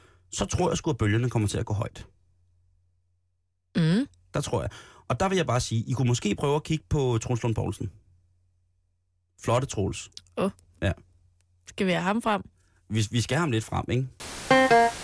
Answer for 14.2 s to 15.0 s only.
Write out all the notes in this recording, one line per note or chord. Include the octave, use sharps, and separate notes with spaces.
C4
A#3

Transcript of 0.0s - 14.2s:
så tror jeg sgu, at bølgerne kommer til at gå højt. Mm. Der tror jeg. Og der vil jeg bare sige, I kunne måske prøve at kigge på Troels Lund Poulsen. Flotte Troels. Skal vi have ham frem? Vi, vi skal have ham lidt frem, ikke?